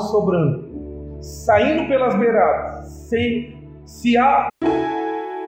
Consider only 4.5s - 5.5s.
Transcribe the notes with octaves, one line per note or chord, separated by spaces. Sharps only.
E4 F#4 A4 G#5